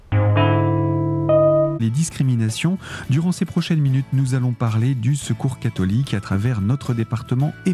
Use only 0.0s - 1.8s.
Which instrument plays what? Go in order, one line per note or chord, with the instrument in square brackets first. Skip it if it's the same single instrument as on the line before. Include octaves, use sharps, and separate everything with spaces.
[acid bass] G#2 [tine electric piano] C4
[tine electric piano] D3 E4
[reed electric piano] D#5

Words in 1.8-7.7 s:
les discriminations. Durant ces prochaines minutes, nous allons parler du secours catholique à travers notre département et